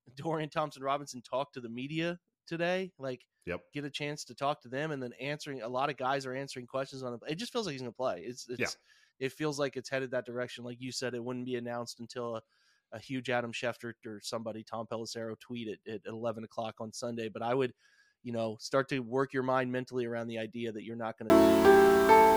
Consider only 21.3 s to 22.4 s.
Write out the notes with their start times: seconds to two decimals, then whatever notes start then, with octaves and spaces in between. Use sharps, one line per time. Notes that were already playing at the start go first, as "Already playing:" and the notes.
Already playing: F#2 F#3 A3 E4
21.65 G4
22.09 A4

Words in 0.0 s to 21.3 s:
Dorian Thompson Robinson talk to the media today. Like, Yep. get a chance to talk to them, and then answering. A lot of guys are answering questions on it. It just feels like he's going to play. It's, it's Yeah. it feels like it's headed that direction. Like you said, it wouldn't be announced until a, a huge Adam Schefter or somebody, Tom Pelissero, tweet it at 11 o'clock on Sunday. But I would, you know, start to work your mind mentally around the idea that you're not going